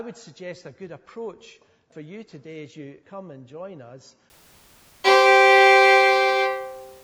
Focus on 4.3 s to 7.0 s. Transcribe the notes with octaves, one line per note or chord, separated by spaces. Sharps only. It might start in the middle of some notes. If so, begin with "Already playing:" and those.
G4 C5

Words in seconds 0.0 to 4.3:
would suggest a good approach for you today as you come and join us